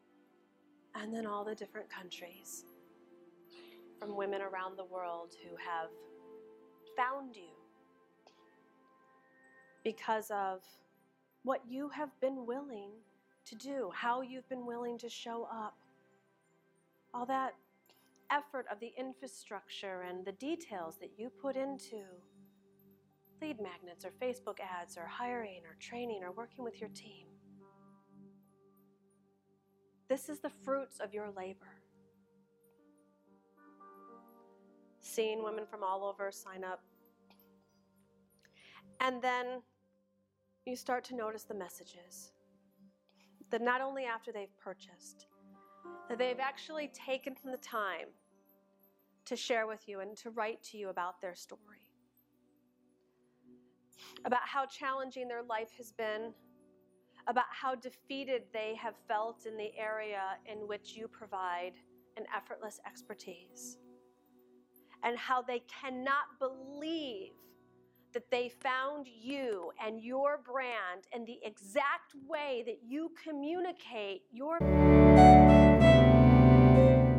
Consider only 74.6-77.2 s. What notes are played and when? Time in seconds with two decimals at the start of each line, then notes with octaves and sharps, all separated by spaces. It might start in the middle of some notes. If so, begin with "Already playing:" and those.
Already playing: D2 D3 F#3 A3
75.16 F#5
75.48 E5
75.80 D2 C3 G3 B3 E5
76.75 C5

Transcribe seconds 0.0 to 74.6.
and then all the different countries from women around the world who have found you because of what you have been willing to do, how you've been willing to show up. All that effort of the infrastructure and the details that you put into lead magnets or Facebook ads or hiring or training or working with your team. This is the fruits of your labor. Seeing women from all over sign up. And then you start to notice the messages that not only after they've purchased, that they've actually taken the time to share with you and to write to you about their story, about how challenging their life has been, about how defeated they have felt in the area in which you provide an effortless expertise, and how they cannot believe that they found you and your brand and the exact way that you communicate your